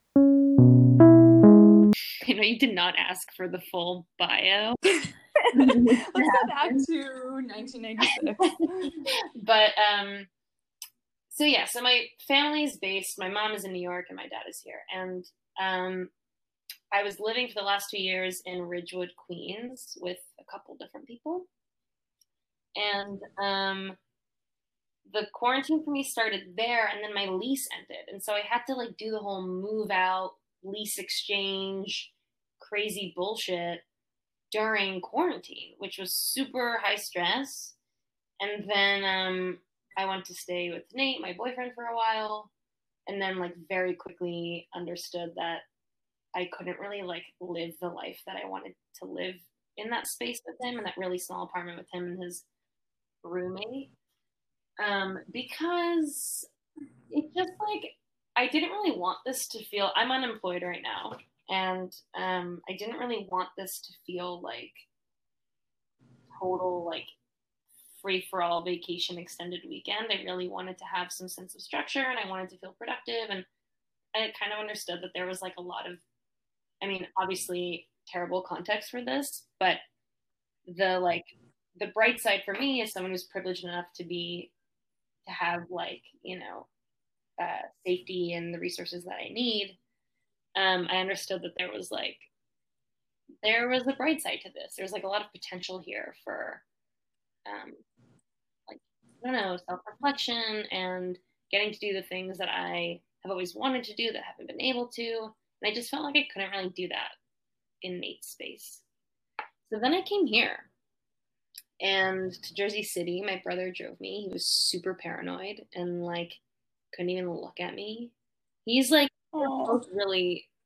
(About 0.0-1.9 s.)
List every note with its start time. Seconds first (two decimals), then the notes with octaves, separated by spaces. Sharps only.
0.16 C#4
0.58 B2
1.00 E4
1.43 G#3